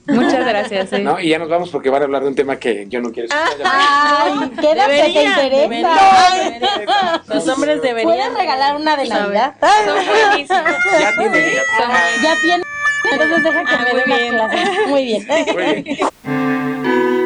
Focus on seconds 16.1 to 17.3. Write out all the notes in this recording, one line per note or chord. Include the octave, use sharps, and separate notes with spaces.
D3 C4
B3 E4 F#4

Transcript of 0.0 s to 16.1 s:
Muchas gracias. Sí. ¿No? Y ya nos vamos porque van a hablar de un tema que yo no quiero escuchar. Ay, quédate, te interesa. Debería. Los hombres deberían. ¿Puedes regalar una de Navidad? Son buenísimos. Ya tiene. Ya, ya tiene. Entonces deja que ah, me dé unas clases. Muy bien. Muy bien.